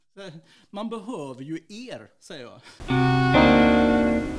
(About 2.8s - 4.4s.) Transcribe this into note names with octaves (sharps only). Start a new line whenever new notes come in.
C3 F#4
D2 A#3 C4 D4 D#4